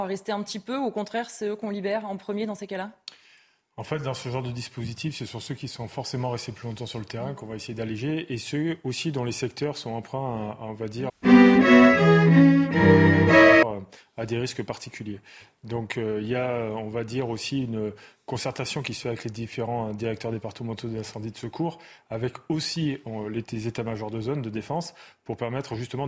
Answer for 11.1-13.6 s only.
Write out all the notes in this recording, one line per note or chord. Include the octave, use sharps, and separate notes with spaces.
G3 B3 C4 G4
B3 F#4 C#5 E5
E3 G#4
C#4
G2 E3 A#4
E4 A#4 C#5 D#5 E5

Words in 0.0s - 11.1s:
à rester un petit peu. Au contraire, c'est eux qu'on libère en premier dans ces cas-là? En fait, dans ce genre de dispositif, c'est sur ceux qui sont forcément restés plus longtemps sur le terrain qu'on va essayer d'alléger et ceux aussi dont les secteurs sont emprunts,